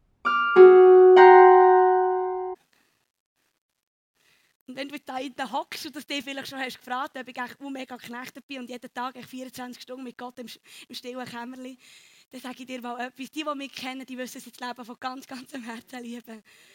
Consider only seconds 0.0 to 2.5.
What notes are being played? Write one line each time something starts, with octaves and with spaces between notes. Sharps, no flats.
D6 F6
F#4 G#4
F#5 G5 A#5 C6 F#6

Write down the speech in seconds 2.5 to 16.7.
Und wenn du da hinten hockst und das dir vielleicht schon hast gefragt, ob ich echt mega geknechtet bin und jeden Tag 24 Stunden mit Gott im, stillen Kämmerlein, dann sage ich dir mal etwas. Die, die mich kennen, die wissen, dass ich das Leben von ganz, ganzem Herzen liebe.